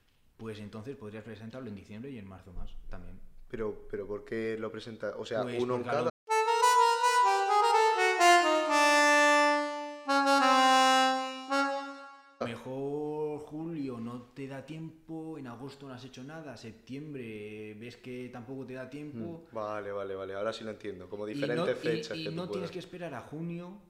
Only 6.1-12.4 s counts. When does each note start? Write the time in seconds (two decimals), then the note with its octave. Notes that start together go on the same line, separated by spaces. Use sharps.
6.30 A4
6.46 A#4
6.62 B4
6.78 A#4
7.02 B4
7.24 G4
7.48 G#4
7.62 A#4
7.73 A4
7.96 F#4
8.19 F4
8.43 D#4
8.67 D4
10.08 C#4
10.25 C#4
10.41 C4
11.50 C#4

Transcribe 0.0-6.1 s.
pues entonces podrías presentarlo en diciembre y en marzo más también. Pero, pero ¿por qué lo presenta? O sea, Pues uno en porque a cada.